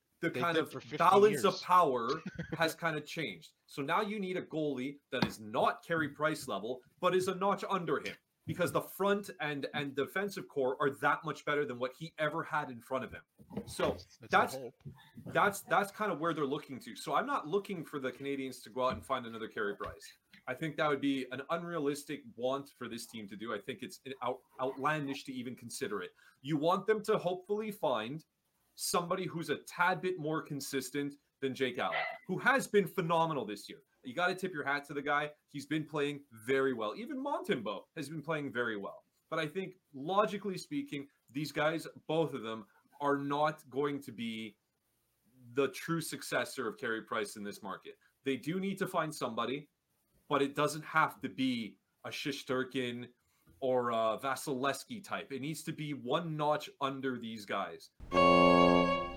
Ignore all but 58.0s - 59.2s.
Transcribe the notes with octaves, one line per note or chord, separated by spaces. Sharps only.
F2 C#5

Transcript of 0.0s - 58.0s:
the They kind of for 50 balance of power has kind of changed. So now you need a goalie that is not Carey Price level, but is a notch under him. Because the front and and defensive core are that much better than what he ever had in front of him. So that's that's that's kind of where they're looking to. So I'm not looking for the Canadiens to go out and find another Carey Price. I think that would be an unrealistic want for this team to do. I think it's out, outlandish to even consider it. You want them to hopefully find somebody who's a tad bit more consistent than Jake Allen, who has been phenomenal this year. You got to tip your hat to the guy. He's been playing very well. Even Montembeault has been playing very well. But I think logically speaking, these guys, both of them, are not going to be the true successor of Carey Price in this market. They do need to find somebody, but it doesn't have to be a Shesterkin or a Vasilevskiy type. It needs to be one notch under these guys.